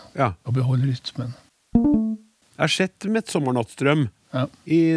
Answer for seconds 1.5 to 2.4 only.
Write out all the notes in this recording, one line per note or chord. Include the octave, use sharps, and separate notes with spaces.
A#3
D4
A3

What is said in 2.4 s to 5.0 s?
Jeg har sett 'Midtsommernattstrøm' Ja, i,